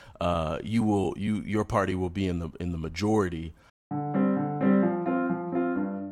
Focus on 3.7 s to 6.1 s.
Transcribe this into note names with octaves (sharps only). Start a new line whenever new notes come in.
D3
G3 C4
D3
G3 C4
F3
C4 F4
F3
C4 F4
G2